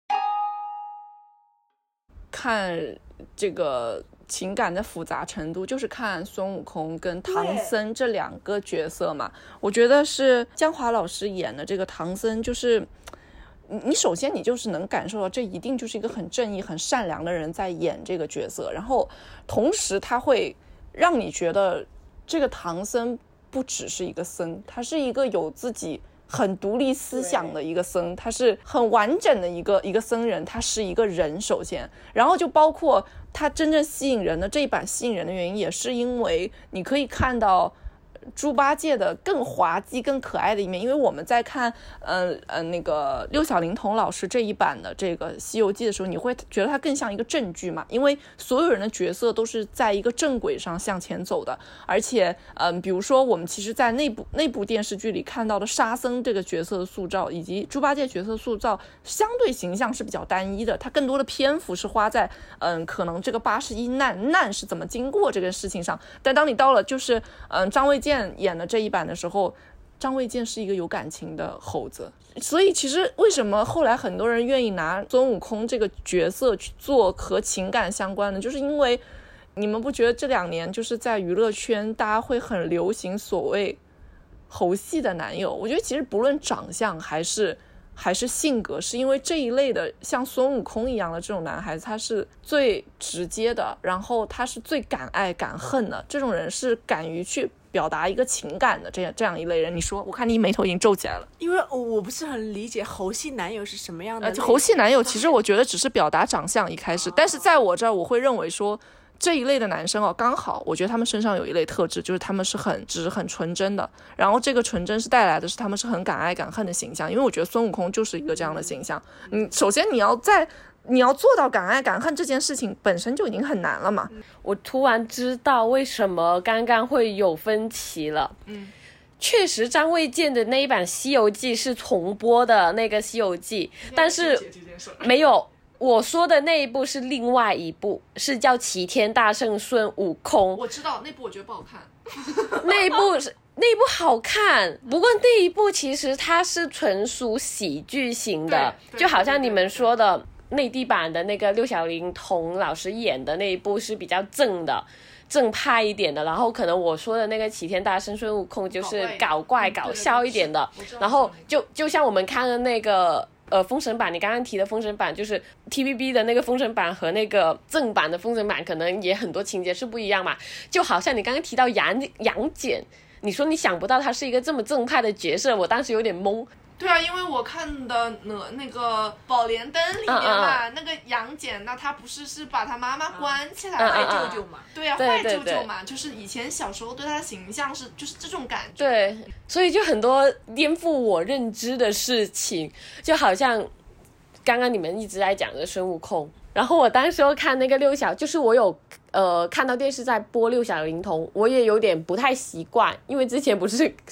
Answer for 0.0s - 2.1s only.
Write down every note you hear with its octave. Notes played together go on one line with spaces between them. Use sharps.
G#5 A#5 D#6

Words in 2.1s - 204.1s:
看这个情感的复杂程度，就是看孙悟空跟唐僧这两个角色嘛。我觉得是江华老师演的这个唐僧，就是你你首先你就是能感受到，这一定就是一个很正义、很善良的人在演这个角色，然后同时他会让你觉得这个唐僧不只是一个僧，他是一个有自己。很独立思想的一个僧，他是很完整的一个一个僧人，他是一个人，首先，然后就包括他真正吸引人的这一版吸引人的原因，也是因为你可以看到猪八戒的更滑稽、更可爱的一面。因为我们在看，呃呃，那个六小龄童老师这一版的这个《西游记》的时候，你会觉得它更像一个正剧嘛？因为所有人的角色都是在一个正轨上向前走的，而且，嗯、比如说我们其实，在那部那部电视剧里看到的沙僧这个角色的塑造，以及猪八戒角色塑造，相对形象是比较单一的，它更多的篇幅是花在，嗯，可能这个八十一难难是怎么经过这个事情上。但当你到了就是，嗯，张卫健演的这一版的时候，张卫健是一个有感情的猴子，所以其实为什么后来很多人愿意拿孙悟空这个角色去做和情感相关的，就是因为你们不觉得这两年就是在娱乐圈大家会很流行所谓猴系的男友？我觉得其实不论长相还是。还是性格，是因为这一类的像孙悟空一样的这种男孩子，他是最直接的，然后他是最敢爱敢恨的。这种人是敢于去表达一个情感的，这样这样一类人。你说，我看你眉头已经皱起来了。因为我我不是很理解猴系男友是什么样的呃。，猴系男友其实我觉得只是表达长相一开始，但是在我这儿我会认为说。这一类的男生哦，刚好我觉得他们身上有一类特质，就是他们是很直、很纯真的。然后这个纯真是带来的是他们是很敢爱敢恨的形象，因为我觉得孙悟空就是一个这样的形象。嗯首先你要在你要做到敢爱敢恨这件事情本身就已经很难了嘛。我突然知道为什么刚刚会有分歧了。嗯，确实张卫健的那一版《西游记》是重播的那个《西游记》，但是没有。我说的那一部是另外一部，是叫《齐天大圣孙悟空》。我知道那部我觉得不好看。那一部是那一部好看，不过那一部其实它是纯属喜剧型的，就好像你们说的内地版的那个六小龄童老师演的那一部是比较正的。正派一点的，然后可能我说的那个齐天大圣孙悟空就是搞怪搞笑一点的，然后就就像我们看的那个呃封神榜，你刚刚提的封神榜就是 TVB 的那个封神榜和那个正版的封神榜，可能也很多情节是不一样嘛。就好像你刚刚提到杨杨戬，你说你想不到他是一个这么正派的角色，我当时有点懵。对啊，因为我看的哪那个《宝莲灯》里面嘛，那个杨戬，那他不是是把他妈妈关起来了，嗯嗯嗯。舅舅嘛，对啊，坏舅舅嘛，就是以前小时候对他的形象是就是这种感觉。对，所以就很多颠覆我认知的事情，就好像刚刚你们一直在讲的孙悟空，然后我当时候看那个六小，就是我有呃看到电视在播六小龄童，我也有点不太习惯，因为之前不是